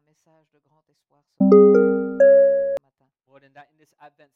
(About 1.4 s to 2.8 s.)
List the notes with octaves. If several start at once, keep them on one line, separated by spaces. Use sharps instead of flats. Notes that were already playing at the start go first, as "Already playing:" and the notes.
Already playing: G3 C4
G#4
A#4
C#5